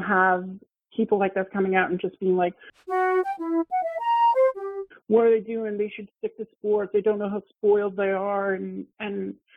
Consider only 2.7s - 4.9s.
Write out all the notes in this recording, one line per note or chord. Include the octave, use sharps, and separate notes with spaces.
F#4
G5
E4
F#5
E5
A#5
C5
G4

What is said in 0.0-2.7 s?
have people like this coming out and just being like,